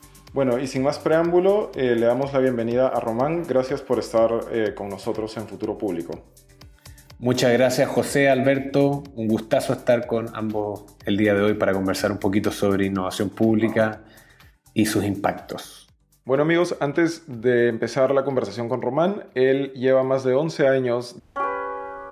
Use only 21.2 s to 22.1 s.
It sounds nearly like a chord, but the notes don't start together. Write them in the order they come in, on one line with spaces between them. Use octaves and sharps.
C#4 G4 B4